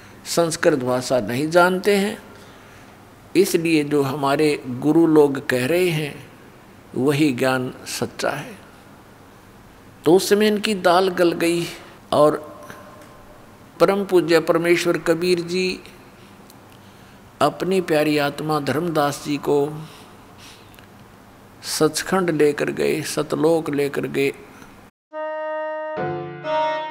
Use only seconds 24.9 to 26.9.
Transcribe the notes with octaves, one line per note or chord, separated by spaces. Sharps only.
D#4
D3 F3
D4 D#4 D#5 E6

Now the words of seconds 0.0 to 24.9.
संस्कृत भाषा नहीं जानते हैं। इसलिए जो हमारे गुरु लोग कह रहे हैं, वही ज्ञान सच्चा है। तो उस समय इनकी दाल गल गई और परम पूज्य परमेश्वर कबीर जी अपनी प्यारी आत्मा धर्मदास जी को सचखंड लेकर गए, सतलोक लेकर गए,